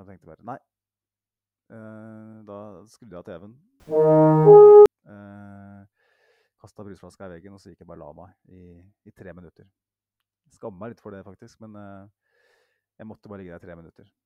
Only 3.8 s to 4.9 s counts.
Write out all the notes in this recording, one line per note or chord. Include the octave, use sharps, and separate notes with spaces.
D#3
G#4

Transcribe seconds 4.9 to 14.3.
Eh, Kasta brusflaska i veggen, og så gikk jeg bare la meg i, i tre minutter. Skammer meg litt for det, faktisk, men eh, jeg måtte bare ligge der i tre minutter.